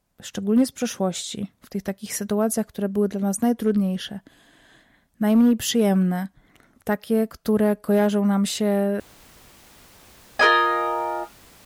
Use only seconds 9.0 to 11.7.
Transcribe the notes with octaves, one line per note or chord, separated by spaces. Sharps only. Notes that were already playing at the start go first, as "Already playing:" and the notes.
F4 A#4 D#5 G#5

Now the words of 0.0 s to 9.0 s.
szczególnie z przeszłości, w tych takich sytuacjach, które były dla nas najtrudniejsze najmniej przyjemne, takie, które kojarzą nam się